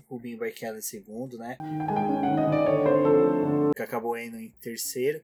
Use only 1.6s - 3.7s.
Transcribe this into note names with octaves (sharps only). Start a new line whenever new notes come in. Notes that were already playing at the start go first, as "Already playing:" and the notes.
Already playing: D#3 G5
D#3
G5
G#3 G#5
G5
C#4
D#3 F#5
D#5
D#3 D5
D3 C#5
C4 C5
F3 A4
A3
D3